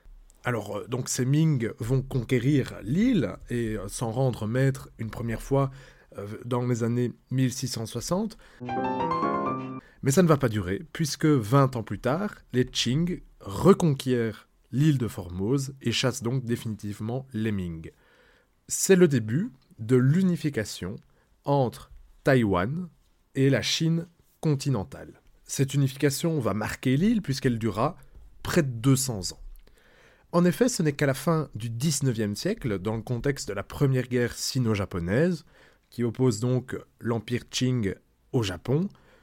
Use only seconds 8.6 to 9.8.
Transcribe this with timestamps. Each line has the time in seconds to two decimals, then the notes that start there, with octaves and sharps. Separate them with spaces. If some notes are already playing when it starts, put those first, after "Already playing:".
Already playing: B2
8.69 G5
8.76 G3 C4
8.84 A5
8.99 E3 A#5
9.11 C6
9.22 G#3 C#4 F4 C#6
9.34 C6
9.46 C3 D6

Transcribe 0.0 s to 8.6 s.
Alors, euh, donc ces Ming vont conquérir l'île et euh, s'en rendre maître une première fois dans les années 1660,